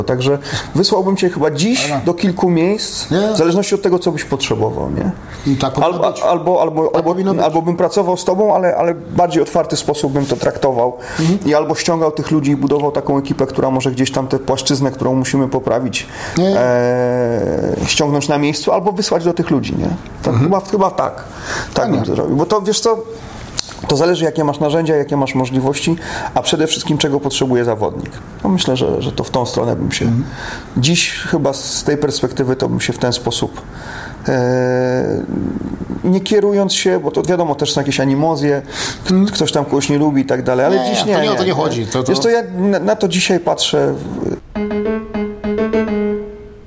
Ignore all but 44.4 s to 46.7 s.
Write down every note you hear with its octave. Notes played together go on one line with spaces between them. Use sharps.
G#3
G#3
A3
G#3
G#3
A3
A3
G#3